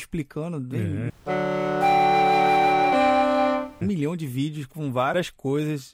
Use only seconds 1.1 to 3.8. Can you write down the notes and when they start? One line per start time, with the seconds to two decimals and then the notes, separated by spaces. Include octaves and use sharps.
1.27 D3 F#3
1.81 G5
2.92 C4 D4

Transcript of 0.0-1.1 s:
explicando, vem é.